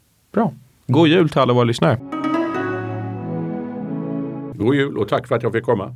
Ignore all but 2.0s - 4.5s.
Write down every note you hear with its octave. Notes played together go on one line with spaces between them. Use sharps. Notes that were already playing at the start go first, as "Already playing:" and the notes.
Already playing: C#3 F#3 C#4
D#4
D#4
E4
A2 F#3 C#4 F#4
E3 G#3 B3
C#3 E3 A3 C#4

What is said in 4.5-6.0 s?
God jul och tack för att jag fick komma.